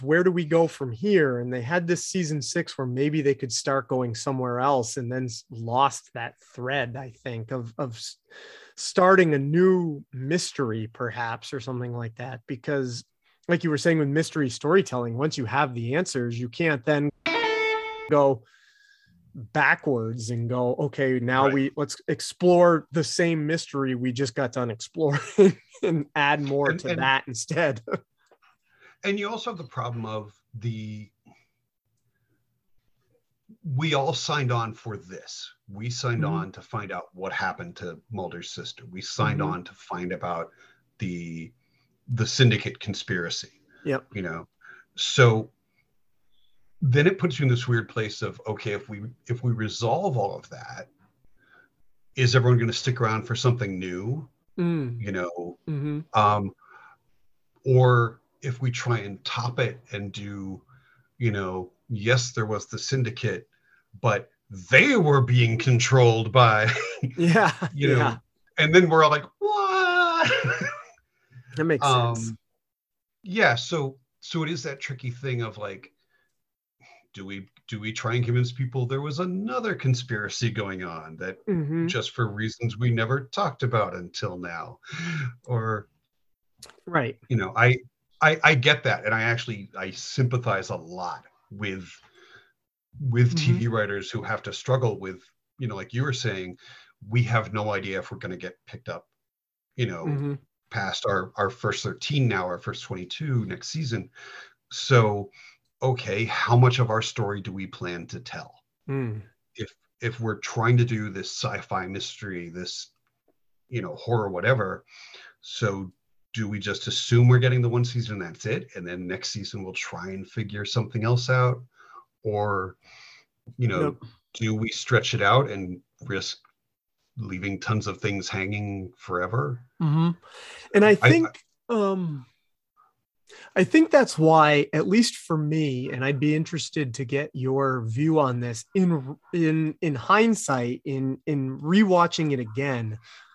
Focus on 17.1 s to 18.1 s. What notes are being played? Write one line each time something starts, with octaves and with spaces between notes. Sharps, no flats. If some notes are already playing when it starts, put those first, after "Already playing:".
E4
A#4
A4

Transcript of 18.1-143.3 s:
go backwards and go okay now Right. we let's explore the same mystery we just got done exploring and add more And- to and- that instead and you also have the problem of the we all signed on for this we signed Mhm. on to find out what happened to mulder's sister we signed Mhm. on to find about the the syndicate conspiracy yep you know so then it puts you in this weird place of okay if we if we resolve all of that is everyone going to stick around for something new? Mm, you know? Mhm. um, or if we try and top it and do you know yes there was the syndicate but they were being controlled by yeah you know yeah. and then we're all like what? That makes sense. um yeah so so it is that tricky thing of like do we do we try and convince people there was another conspiracy going on that Mhm. just for reasons we never talked about until now or right you know I, I i get that and i actually i sympathize a lot with with Mhm. tv writers who have to struggle with you know like you were saying we have no idea if we're going to get picked up you know Mhm. past our our first 13 now our first 22 next season so okay how much of our story do we plan to tell Mm. if if we're trying to do this sci-fi mystery this you know horror whatever so do we just assume we're getting the one season and that's it and then next season we'll try and figure something else out or you know Nope. do we stretch it out and risk leaving tons of things hanging forever Mhm. And I I- think um I think that's why at least for me and I'd be interested to get your view on this in in in hindsight in in rewatching it again